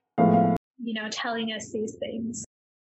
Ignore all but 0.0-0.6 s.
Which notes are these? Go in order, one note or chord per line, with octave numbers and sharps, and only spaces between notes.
A2 F3 G#3 B3 F5
F5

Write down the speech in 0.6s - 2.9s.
you know, telling us these things.